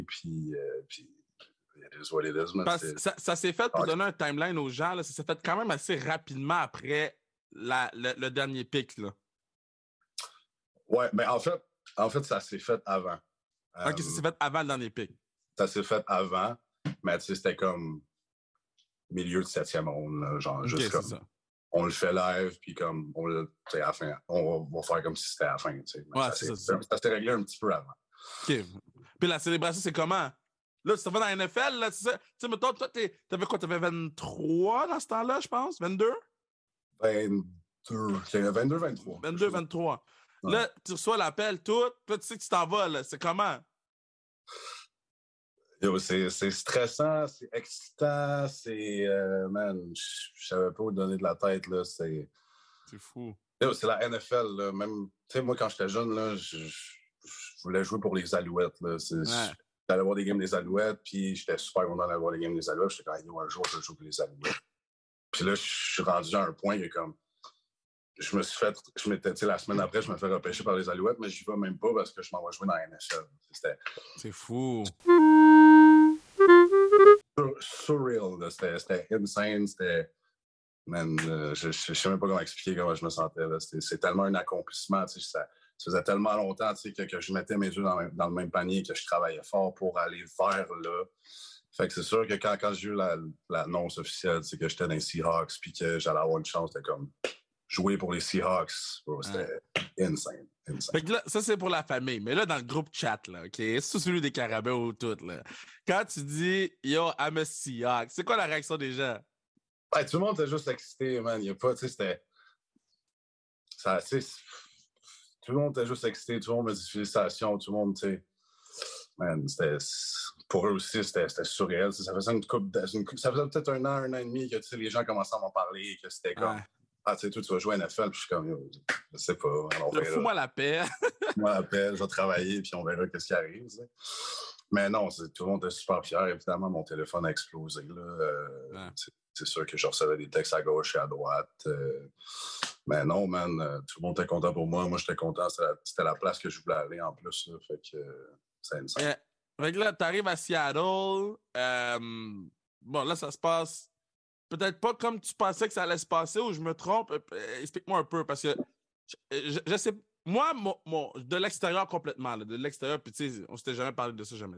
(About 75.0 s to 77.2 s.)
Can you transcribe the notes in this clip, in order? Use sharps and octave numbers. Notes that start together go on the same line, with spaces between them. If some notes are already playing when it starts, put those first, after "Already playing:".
F4
D#4
G4
F4
G4
G#4
G4
G#4